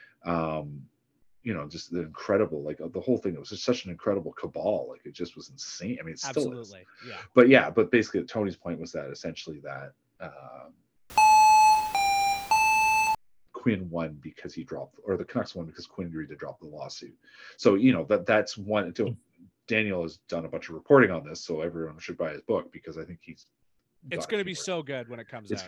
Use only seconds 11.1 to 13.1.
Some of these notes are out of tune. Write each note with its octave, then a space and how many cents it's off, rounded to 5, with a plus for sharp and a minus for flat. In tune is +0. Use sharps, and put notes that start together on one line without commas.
A5 -35
G5 +25
A5 -10